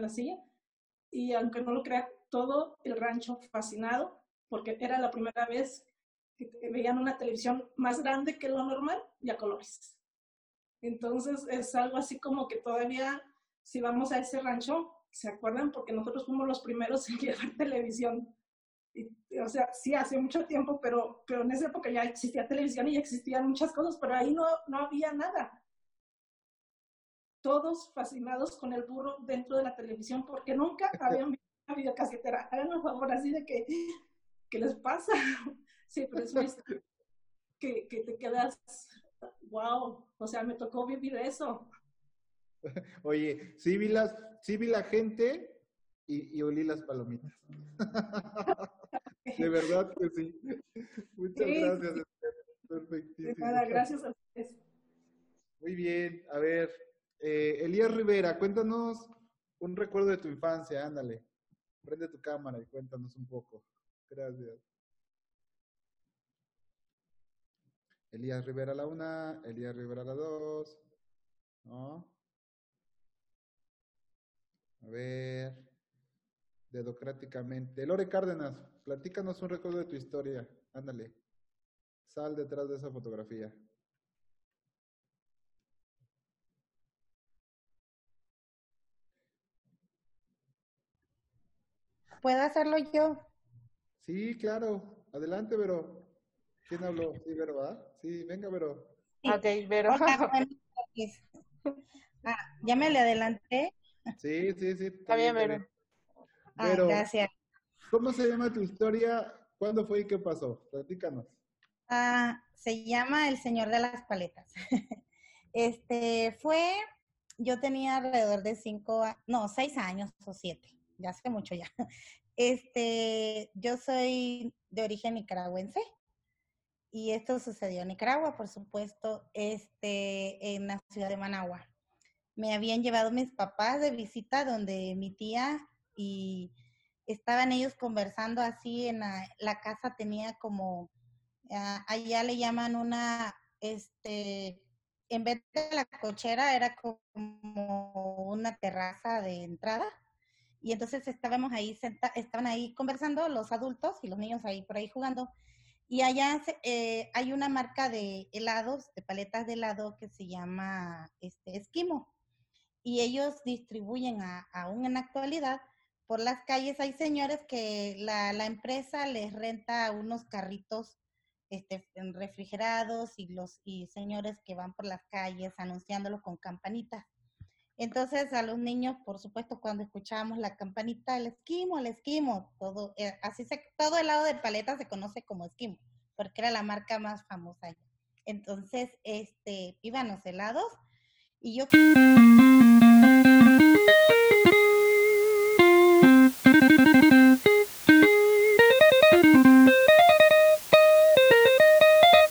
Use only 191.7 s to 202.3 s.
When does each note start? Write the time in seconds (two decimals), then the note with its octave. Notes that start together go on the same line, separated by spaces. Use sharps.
191.74 D#4
191.96 C4
192.17 A#3
192.38 C4
192.61 A#3
192.82 A#3
193.03 C4
193.25 C4
193.41 A#3
193.46 C4
193.60 D#4
193.75 G#4
193.88 D#5
194.10 A#4
194.31 G#4
194.46 F4
194.52 G#4
195.59 F4
196.03 C4
196.46 C4
196.54 D#4
196.62 C4
196.70 D#4
196.78 C4
196.86 D#4
196.94 C4
197.02 D#4
197.11 C4
197.46 G#4
197.89 D#4
198.03 G#4
198.59 A#4
198.70 C5
198.81 D#5
198.92 C5
199.03 D#5
199.13 F4
199.23 D#4
199.35 C4
199.45 C4
199.67 C5
199.88 D#5
199.99 F5
200.09 D#5
200.20 D#5
200.31 D#5
200.74 D#5
201.17 C5
201.31 A#4
201.45 C5
201.60 D#5
201.81 D#5
202.03 F5
202.14 D#5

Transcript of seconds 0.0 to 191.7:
la silla y aunque no lo crea, todo el rancho fascinado porque era la primera vez que veían una televisión más grande que lo normal y a colores. Entonces es algo así como que todavía, si vamos a ese rancho, ¿se acuerdan? Porque nosotros fuimos los primeros en llevar televisión. Y, o sea, sí, hace mucho tiempo, pero, pero en esa época ya existía televisión y existían muchas cosas, pero ahí no, no había nada. Todos fascinados con el burro dentro de la televisión porque nunca habían visto una videocasetera. Hagan un favor así de que, ¿qué les pasa? Sí, pero es que, que te quedas wow, o sea, me tocó vivir eso. Oye, sí vi, las, sí vi la gente y, y olí las palomitas. De verdad que sí. Muchas sí, gracias. Perfectísimo. nada, gracias a ustedes. Muy bien, a ver, eh, Elías Rivera, cuéntanos un recuerdo de tu infancia, ándale. Prende tu cámara y cuéntanos un poco. Gracias. Elías Rivera la una, Elías Rivera la dos. ¿No? A ver. Dedocráticamente. Lore Cárdenas, platícanos un recuerdo de tu historia. Ándale. Sal detrás de esa fotografía. ¿Puedo hacerlo yo? Sí, claro. Adelante, Vero. ¿Quién habló? Sí, Vero, ¿verdad? Sí, venga, Vero. Sí. Ok, Hola, noches. Ah, ya me le adelanté. Sí, sí, sí. Está bien, Vero. Ah, gracias. ¿cómo se llama tu historia? ¿Cuándo fue y qué pasó? Platícanos. Ah, se llama El Señor de las Paletas. Este fue, yo tenía alrededor de cinco, no, seis años o siete, ya hace mucho ya. Este, yo soy de origen nicaragüense y esto sucedió en Nicaragua, por supuesto, este, en la ciudad de Managua. Me habían llevado mis papás de visita donde mi tía y estaban ellos conversando así en la, casa tenía como Ah, allá le llaman una, este, en vez de la cochera era como una terraza de entrada. Y entonces estábamos ahí, senta- estaban ahí conversando los adultos y los niños ahí por ahí jugando. Y allá eh, hay una marca de helados, de paletas de helado que se llama este, Esquimo. Y ellos distribuyen a- aún en la actualidad por las calles. Hay señores que la, la empresa les renta unos carritos este, refrigerados y los y señores que van por las calles anunciándolo con campanitas. Entonces a los niños, por supuesto, cuando escuchábamos la campanita, el esquimo, el esquimo, todo, eh, así se, todo el lado de paleta se conoce como esquimo, porque era la marca más famosa. Entonces, este, iban los helados y yo